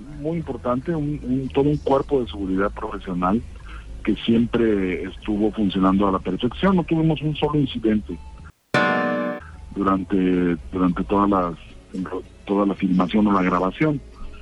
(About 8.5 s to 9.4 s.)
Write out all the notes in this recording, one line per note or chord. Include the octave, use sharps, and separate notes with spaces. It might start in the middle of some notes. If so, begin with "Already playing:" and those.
F#3 G#3 A#3 B3 D#4 D5